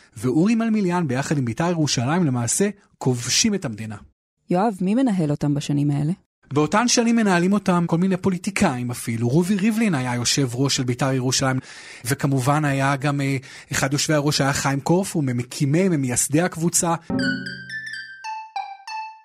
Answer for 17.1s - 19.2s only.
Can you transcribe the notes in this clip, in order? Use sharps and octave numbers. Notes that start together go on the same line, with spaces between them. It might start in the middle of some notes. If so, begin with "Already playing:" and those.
Already playing: E2 C3 F#3 A3 C4
G6
F#6
G6
A6
A6
G6
A5
G5
A5